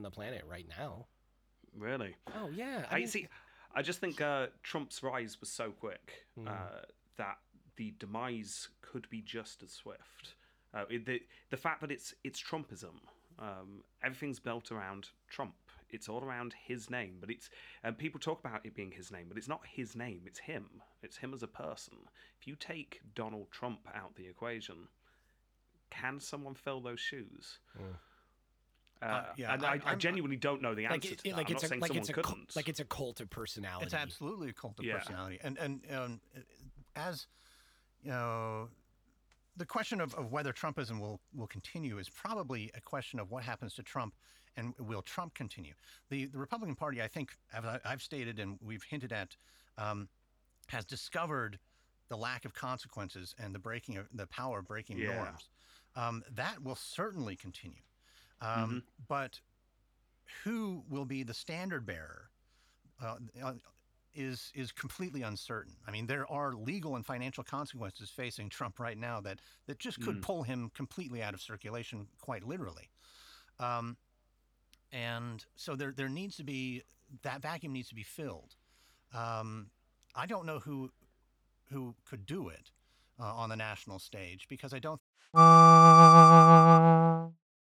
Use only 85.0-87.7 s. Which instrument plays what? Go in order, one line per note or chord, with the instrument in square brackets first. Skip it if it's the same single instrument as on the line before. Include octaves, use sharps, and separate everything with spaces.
[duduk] E3 [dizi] D6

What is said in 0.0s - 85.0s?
the planet right now. Really? Oh yeah. I, I mean, see. I just think uh, Trump's rise was so quick mm. uh, that the demise could be just as swift. Uh, the the fact that it's it's Trumpism, um, everything's built around Trump. It's all around his name, but it's and people talk about it being his name, but it's not his name. It's him. It's him as a person. If you take Donald Trump out the equation, can someone fill those shoes? Mm. Uh, uh, yeah, and I, I, genuinely don't know the answer like it, to that. Like I'm it's not a, like it's a couldn't. like it's a cult of personality. It's absolutely a cult of yeah. personality, and and um, as you know, the question of, of whether Trumpism will will continue is probably a question of what happens to Trump, and will Trump continue? The the Republican Party, I think, I've stated and we've hinted at, um, has discovered the lack of consequences and the breaking of the power of breaking yeah. norms. Um, that will certainly continue. Um, mm-hmm. But who will be the standard bearer uh, uh, is is completely uncertain. I mean, there are legal and financial consequences facing Trump right now that that just could mm. pull him completely out of circulation, quite literally. Um, and so there there needs to be that vacuum needs to be filled. Um, I don't know who who could do it uh, on the national stage because I don't